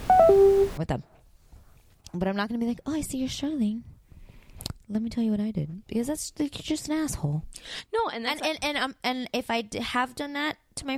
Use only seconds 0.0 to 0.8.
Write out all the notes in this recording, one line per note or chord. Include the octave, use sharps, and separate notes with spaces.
F#5
E5
G4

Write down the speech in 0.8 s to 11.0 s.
with them. But I'm not going to be like, oh, I see you're struggling. Let me tell you what I did because that's like, you're just an asshole. No, and and and and, um, and if I d- have done that to my